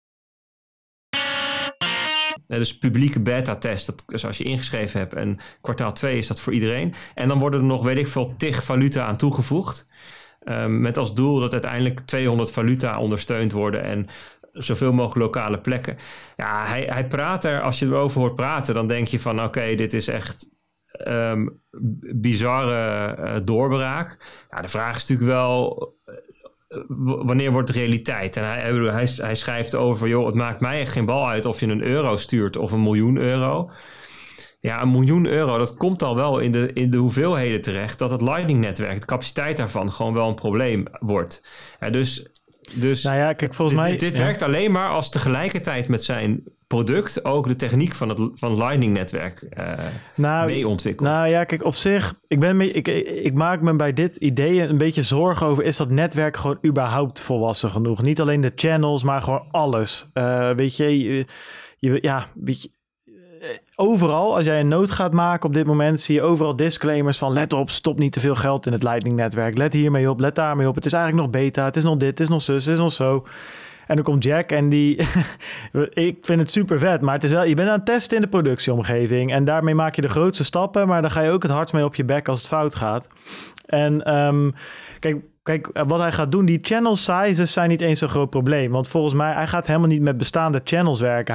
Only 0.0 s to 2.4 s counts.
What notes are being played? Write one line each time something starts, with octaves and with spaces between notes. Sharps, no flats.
C#4 D4
F3 A#3
D#4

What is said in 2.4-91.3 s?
Dus publieke beta-test, dat is als je ingeschreven hebt. En kwartaal 2 is dat voor iedereen. En dan worden er nog, weet ik veel, tig valuta aan toegevoegd. Um, met als doel dat uiteindelijk 200 valuta ondersteund worden en zoveel mogelijk lokale plekken. Ja, hij, hij praat er, als je erover hoort praten, dan denk je van oké, dit is echt um, bizarre uh, doorbraak. Ja, de vraag is natuurlijk wel, uh, wanneer wordt de realiteit? En hij, hij, hij schrijft over, joh, het maakt mij echt geen bal uit of je een euro stuurt of een miljoen euro. Ja, een miljoen euro, dat komt al wel in de, in de hoeveelheden terecht. Dat het Lightning-netwerk, de capaciteit daarvan, gewoon wel een probleem wordt. Ja, dus dus nou ja, kijk, volgens dit, mij, dit, werkt alleen maar als tegelijkertijd met zijn product ook de techniek van het van Lightning-netwerk uh, nou, mee ontwikkelt. Nou ja, kijk, op zich, ik, ben, ik, ik maak me bij dit idee een beetje zorgen over: is dat netwerk gewoon überhaupt volwassen genoeg? Niet alleen de channels, maar gewoon alles. Uh, weet je, je, ja, weet je, eh, overal, als jij een nood gaat maken op dit moment, zie je overal disclaimers van let op, stop niet te veel geld in het Lightning-netwerk. Let hiermee op, let daarmee op. Het is eigenlijk nog beta, het is nog dit, het is nog zus, het is nog zo. En dan komt Jack en die, ik vind het super vet, maar het is wel, je bent aan het testen in de productieomgeving en daarmee maak je de grootste stappen, maar dan ga je ook het hardst mee op je bek als het fout gaat. En um, kijk, Kijk, eh, wat hij gaat doen, die channel sizes zijn niet eens zo'n groot probleem. Want volgens mij, hij gaat helemaal niet met bestaande channels werken.